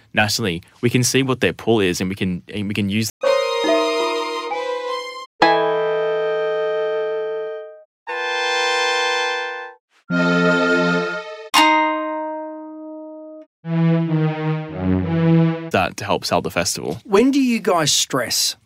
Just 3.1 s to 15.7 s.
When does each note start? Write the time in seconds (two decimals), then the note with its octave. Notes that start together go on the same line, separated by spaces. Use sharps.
3.23 A#4 C5 C#5 C6 C#6 D#6
3.64 D#4 F#4 E5
4.00 F4
4.51 B4 C5 G#5
4.88 C6
5.42 E3 E4 A4 D#5 G5 G#5
8.09 F4 A#4 B4 G5 A5 C6
10.10 F3 C4 A4 D#5 F6
11.54 D#4 A#5 C6 D#6
13.63 E3
14.05 D#3
14.68 F#2
15.00 E3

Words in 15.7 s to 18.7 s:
that to help sell the festival. When do you guys stress?